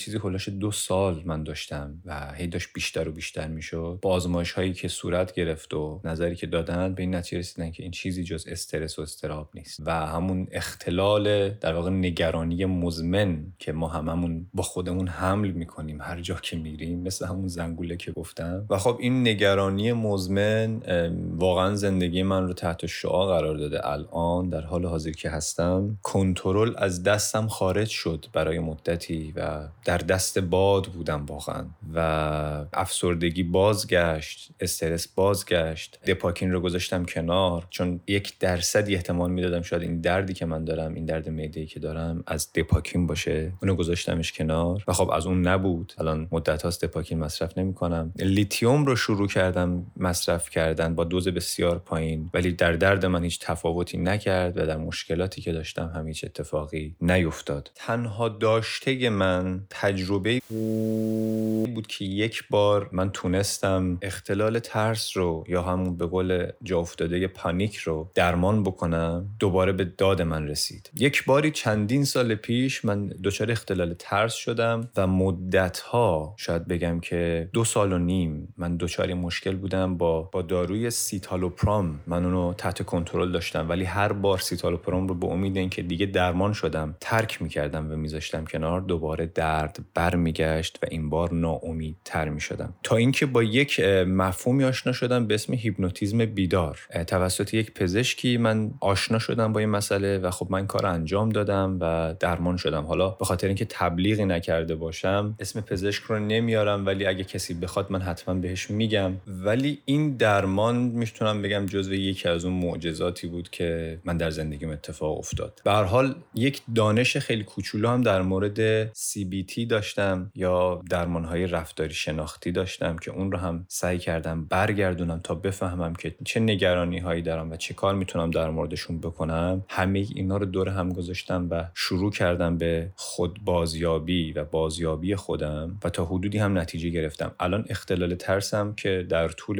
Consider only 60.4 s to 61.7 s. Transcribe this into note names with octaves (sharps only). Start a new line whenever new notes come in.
A2